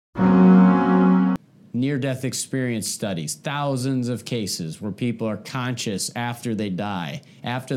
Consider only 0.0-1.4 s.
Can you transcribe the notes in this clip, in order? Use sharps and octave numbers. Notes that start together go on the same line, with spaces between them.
F#3 A#3 C4 C#4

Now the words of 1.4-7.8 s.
Near death experience studies, thousands of cases where people are conscious after they die, after